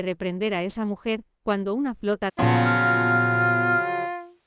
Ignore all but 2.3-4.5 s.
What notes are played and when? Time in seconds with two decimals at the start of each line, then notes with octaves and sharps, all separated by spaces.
2.39 A#2 C#3 F3 F#3 B3 F4
2.64 F6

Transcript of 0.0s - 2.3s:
reprender a esa mujer, cuando una flota